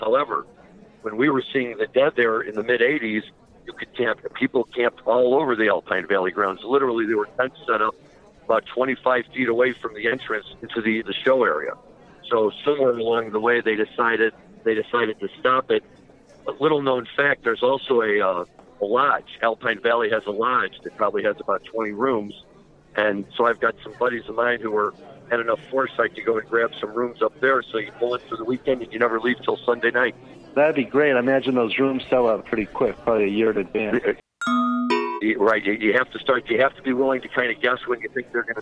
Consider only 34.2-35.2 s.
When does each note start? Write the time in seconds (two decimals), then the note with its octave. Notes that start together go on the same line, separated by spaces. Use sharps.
34.41 F6
34.47 B3 D#6
34.90 F4 G#4 B5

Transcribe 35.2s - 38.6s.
Right. You have to start. You have to be willing to kind of guess when you think they're going to